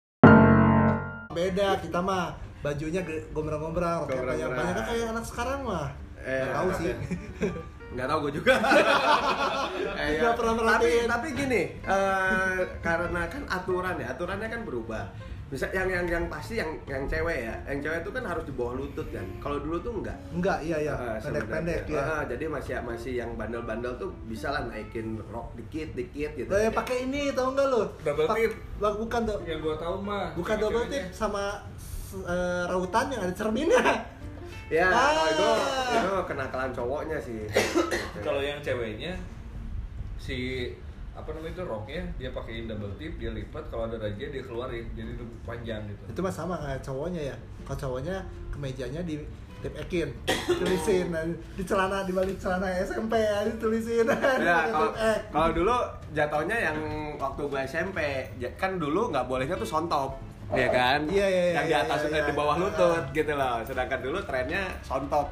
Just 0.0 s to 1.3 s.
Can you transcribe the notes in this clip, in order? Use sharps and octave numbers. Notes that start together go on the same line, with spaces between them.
F#1 A3 F6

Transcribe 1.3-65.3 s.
beda. Kita mah bajunya gombrang-gombrang, Gombrang-gombrang. banyak-banyak kan kayak anak sekarang mah. Eh, Nggak tahu sih. nggak tahu gue juga eh, ya. Pernah tapi merhatiin. tapi gini eh, karena kan aturan ya aturannya kan berubah bisa yang yang yang pasti yang yang cewek ya yang cewek itu kan harus di bawah lutut kan kalau dulu tuh enggak Enggak, iya ya, Eh, pendek-pendek ya. Eh, jadi masih masih yang bandel-bandel tuh bisa lah naikin rok dikit dikit gitu Eh, pakai ini tahu nggak lu? Double tip. Bukan do, Yang gua tahu mah bukan double tip sama eh, rautan yang ada cerminnya. ya Ah. itu itu kenakalan cowoknya sih Kalau yang ceweknya si apa namanya itu roknya dia pakein double tip dia lipat kalau ada razia dia keluarin jadi lebih panjang gitu Itu mah sama kayak cowoknya ya. Kalau cowoknya kemejanya di tip ekin, tulisin nah, di celana di balik celana SMP ya ditulisin. ya kalau Tip ek. kalau dulu jatuhnya yang waktu gue SMP kan dulu nggak bolehnya tuh sontop ya kan? Iya, iya, iya, Yang di iya, atas iya, iya. di bawah lutut gitu loh. Sedangkan dulu trennya sontok